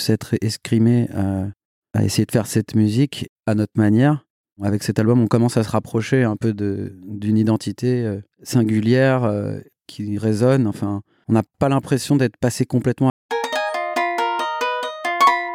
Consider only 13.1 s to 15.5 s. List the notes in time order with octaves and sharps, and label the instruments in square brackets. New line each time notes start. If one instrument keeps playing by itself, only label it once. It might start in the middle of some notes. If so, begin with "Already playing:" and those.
[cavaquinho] A#4 G#5
A#5
D#5 G#5
F4
F4 B5
A#4
D#5
B4
D#5
F4
C#6
F4 B5